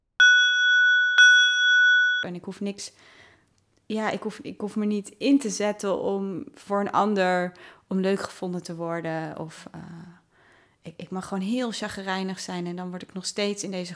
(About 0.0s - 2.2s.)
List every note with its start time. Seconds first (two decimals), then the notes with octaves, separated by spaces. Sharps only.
0.20 F#6
1.18 F#6